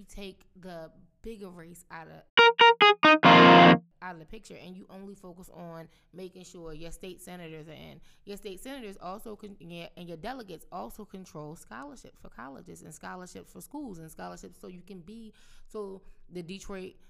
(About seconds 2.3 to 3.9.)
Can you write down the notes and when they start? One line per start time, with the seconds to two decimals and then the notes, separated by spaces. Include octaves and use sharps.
2.39 A#4
2.61 A#4
2.82 G#4
3.04 D#4
3.25 F2 D#3 A#3 F4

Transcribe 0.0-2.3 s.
take the bigger race out of